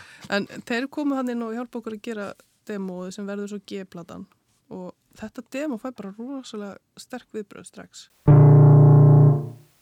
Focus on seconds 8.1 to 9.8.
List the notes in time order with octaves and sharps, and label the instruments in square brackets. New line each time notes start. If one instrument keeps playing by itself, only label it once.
[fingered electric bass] A#2 D3